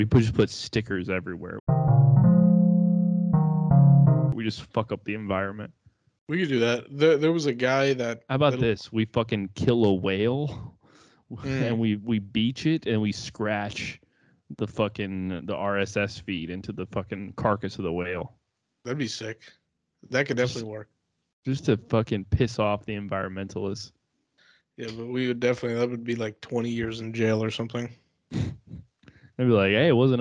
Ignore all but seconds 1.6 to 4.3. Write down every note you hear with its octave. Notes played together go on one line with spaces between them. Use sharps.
C3 D#3
A#2 C#3
F#3
F3 G#3
D#3 F#3
C#3 F3
C3 D#3